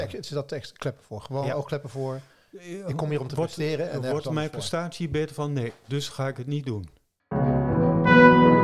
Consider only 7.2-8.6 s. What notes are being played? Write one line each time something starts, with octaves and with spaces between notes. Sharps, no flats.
C#2 B2 G#3
A1 A2 E3 B3
E1 E2 B2 F#3 B4
B2 G#3 B3 E4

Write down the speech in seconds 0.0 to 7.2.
tekst, is dat tekst kleppen voor? Gewoon Ja. ook kleppen voor. Ik kom hier om te wordt- presteren en Wordt mijn voor. prestatie beter van, nee, dus ga ik het niet doen.